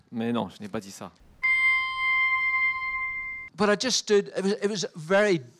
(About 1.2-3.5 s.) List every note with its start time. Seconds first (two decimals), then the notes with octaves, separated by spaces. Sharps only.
1.44 C6 C7